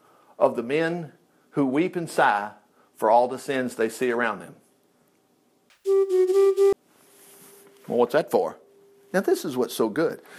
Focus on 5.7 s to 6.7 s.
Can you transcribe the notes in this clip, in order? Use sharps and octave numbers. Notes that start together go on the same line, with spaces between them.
G4
F#4
F#4
G4
G4